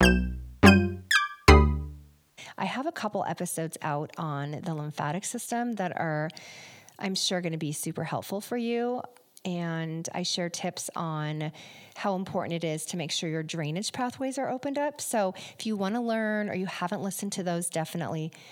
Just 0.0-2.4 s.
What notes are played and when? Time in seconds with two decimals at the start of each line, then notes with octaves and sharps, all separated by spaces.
0.01 B1 G6 E7
0.63 F#2 G3 F4 G6 D#7
1.11 D6 G6 G#6
1.48 D2 D3 G4 B5 D#6 C7